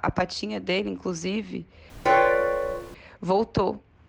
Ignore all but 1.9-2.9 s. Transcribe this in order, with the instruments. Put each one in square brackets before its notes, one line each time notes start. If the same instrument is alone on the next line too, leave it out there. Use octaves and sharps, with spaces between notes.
[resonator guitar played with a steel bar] F4 A4 B4 C#5 D5 G5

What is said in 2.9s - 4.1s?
voltou.